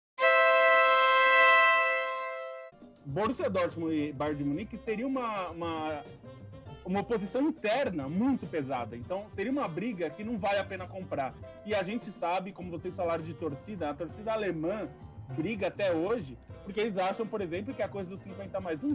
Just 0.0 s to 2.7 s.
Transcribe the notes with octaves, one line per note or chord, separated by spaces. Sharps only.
C5 E5